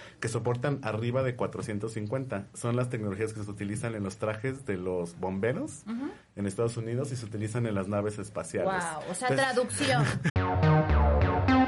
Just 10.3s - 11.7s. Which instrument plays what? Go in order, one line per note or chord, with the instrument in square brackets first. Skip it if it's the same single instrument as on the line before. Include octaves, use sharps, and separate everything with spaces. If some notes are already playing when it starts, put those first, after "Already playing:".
[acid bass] F#2
D#3
D2
F#2
C4